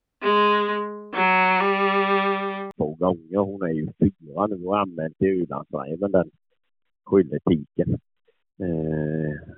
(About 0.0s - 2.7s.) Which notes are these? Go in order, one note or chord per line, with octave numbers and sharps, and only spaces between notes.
G#3
F#3
G3